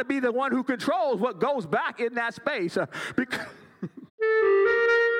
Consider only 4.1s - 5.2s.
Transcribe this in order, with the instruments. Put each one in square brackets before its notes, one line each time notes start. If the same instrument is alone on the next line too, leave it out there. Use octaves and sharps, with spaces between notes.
[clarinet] A4
G4
A#4
A#4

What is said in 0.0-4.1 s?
to be the one who controls what goes back in that space. Uh, because